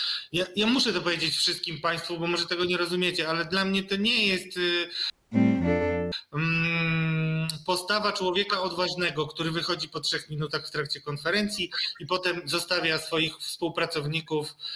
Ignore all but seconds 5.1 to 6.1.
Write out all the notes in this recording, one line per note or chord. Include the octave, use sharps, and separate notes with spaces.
A2 G3 C4
F2 F3 D4 A4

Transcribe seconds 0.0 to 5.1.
Ja, ja muszę to powiedzieć wszystkim Państwu, bo może tego nie rozumiecie, ale dla mnie to nie jest y,